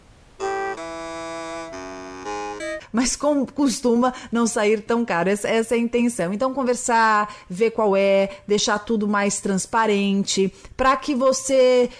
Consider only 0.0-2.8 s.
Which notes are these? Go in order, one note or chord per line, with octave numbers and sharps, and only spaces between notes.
A2 G4
E3 E5
F#2
G#2 G#5
E4 D#5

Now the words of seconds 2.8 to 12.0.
Mas com, costuma não sair tão caro. Essa, essa, é a intenção. Então, conversar, ver qual é, deixar tudo mais transparente, para que você.